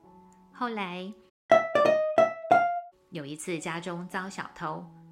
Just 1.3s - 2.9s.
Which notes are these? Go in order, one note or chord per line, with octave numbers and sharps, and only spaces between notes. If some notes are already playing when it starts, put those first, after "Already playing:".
E5
D5
D#5
E5
F5